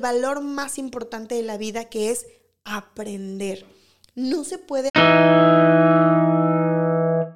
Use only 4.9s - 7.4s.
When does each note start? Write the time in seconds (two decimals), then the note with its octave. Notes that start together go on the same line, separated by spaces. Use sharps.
4.96 E3 D#4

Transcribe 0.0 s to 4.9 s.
valor más importante de la vida, que es aprender. No se puede